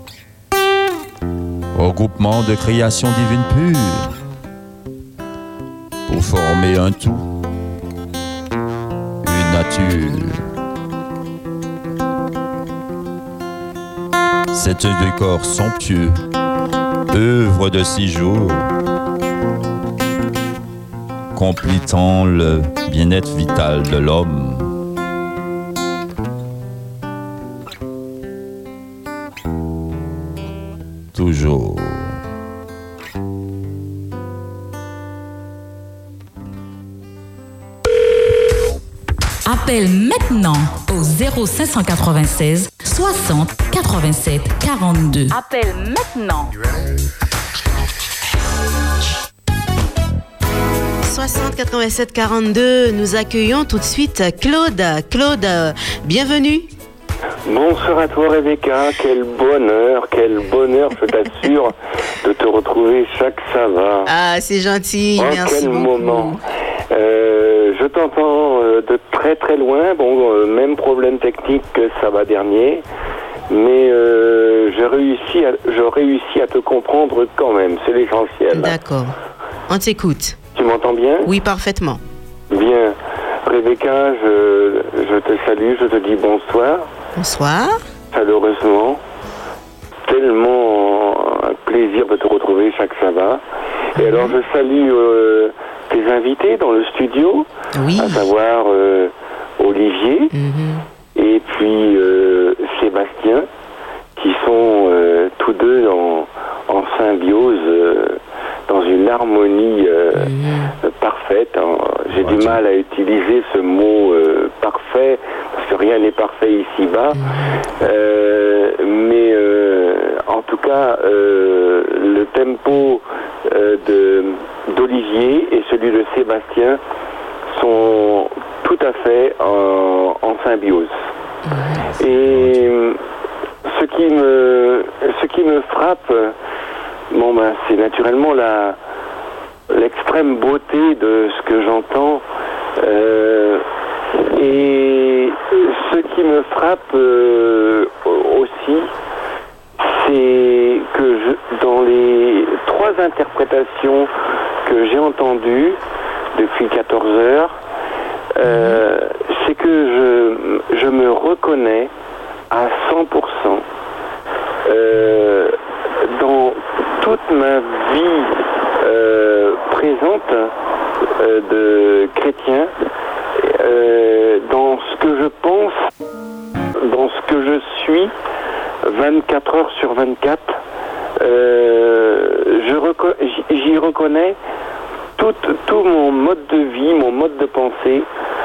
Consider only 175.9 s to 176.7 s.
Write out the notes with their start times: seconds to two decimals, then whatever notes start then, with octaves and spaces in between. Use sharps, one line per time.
176.00 D4 A#4 D#5
176.12 A3
176.54 G#2 F3 C#4 F5